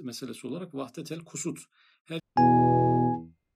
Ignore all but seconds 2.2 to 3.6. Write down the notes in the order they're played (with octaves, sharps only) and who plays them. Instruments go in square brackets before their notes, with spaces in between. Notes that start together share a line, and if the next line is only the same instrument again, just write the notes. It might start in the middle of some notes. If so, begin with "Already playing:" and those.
[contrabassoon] E2 [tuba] B2 [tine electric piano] G#5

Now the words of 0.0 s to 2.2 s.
meselesi olarak vahdet el kusut. Her